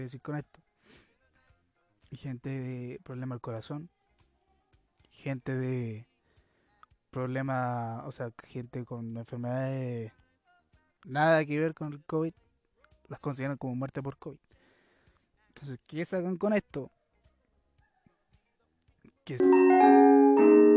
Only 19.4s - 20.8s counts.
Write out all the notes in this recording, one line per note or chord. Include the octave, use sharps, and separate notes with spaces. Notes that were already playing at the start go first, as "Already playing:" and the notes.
Already playing: C#4 F#4
A#5
F#5
C#4 G#4 G#5
A#3 D#4 G#4 A#5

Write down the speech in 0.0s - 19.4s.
decir con esto? Gente de problema al corazón, gente de problema, o sea, gente con enfermedades nada que ver con el COVID, las consideran como muerte por COVID. Entonces, ¿qué sacan con esto? Que